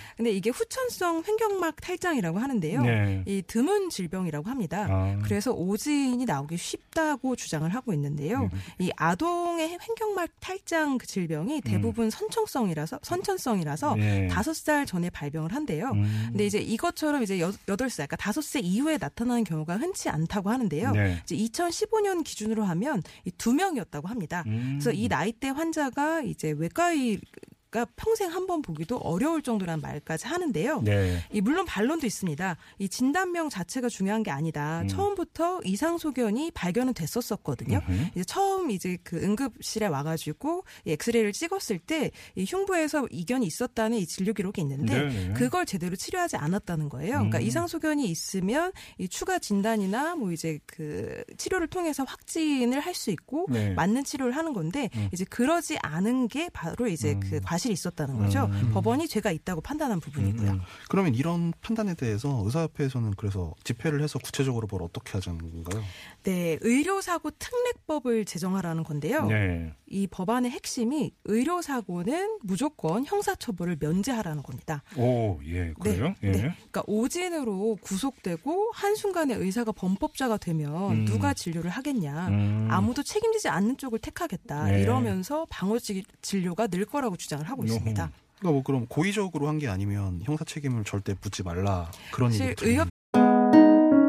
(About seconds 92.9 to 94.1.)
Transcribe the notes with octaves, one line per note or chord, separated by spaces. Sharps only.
G#3 B3
D#4
C#4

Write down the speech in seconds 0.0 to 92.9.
근데 이게 후천성 횡격막 탈장이라고 하는데요. 네. 이 드문 질병이라고 합니다. 아. 그래서 오진이 나오기 쉽다고 주장을 하고 있는데요. 음. 이 아동의 횡격막 탈장 그 질병이 대부분 선천성이라서 선천성이라서 예. 다섯 살 전에 발병을 한대요. 음. 근데 이제 이것처럼 이제 여- 여덟 살 그러니까 다섯 세 이후에 나타나는 경우가 흔치 않다고 하는데요. 네. 이제 2015년 기준으로 하면 이 두 명이었다고 합니다. 음. 그래서 이 나이대 환 자가 이제 외과의 가 평생 한 번 보기도 어려울 정도란 말까지 하는데요. 네. 이 물론 반론도 있습니다. 이 진단명 자체가 중요한 게 아니다. 음. 처음부터 이상 소견이 발견은 됐었었거든요. 음흠. 이제 처음 이제 그 응급실에 와가지고 이 엑스레이를 찍었을 때 이 흉부에서 이견이 있었다는 이 진료 기록이 있는데 네네. 그걸 제대로 치료하지 않았다는 거예요. 그러니까 음. 이상 소견이 있으면 이 추가 진단이나 뭐 이제 그 치료를 통해서 확진을 할 수 있고 네. 맞는 치료를 하는 건데 음. 이제 그러지 않은 게 바로 이제 음. 그 과실 이 있었다는 거죠. 음. 법원이 죄가 있다고 판단한 부분이고요. 음, 그러면 이런 판단에 대해서 의사협회에서는 그래서 집회를 해서 구체적으로 뭘 어떻게 하자는 건가요? 네, 의료사고 특례법을 제정하라는 건데요. 네. 이 법안의 핵심이 의료사고는 무조건 형사처벌을 면제하라는 겁니다. 오, 예, 그래요? 네, 예. 네. 그러니까 오진으로 구속되고 한순간에 의사가 범법자가 되면 음. 누가 진료를 하겠냐. 음. 아무도 책임지지 않는 쪽을 택하겠다. 네. 이러면서 방어 지- 진료가 늘 거라고 주장을 하고 있습니다. 그러니까 뭐 그럼 고의적으로 한 게 아니면 형사 책임을 절대 묻지 말라 그런 사실 의협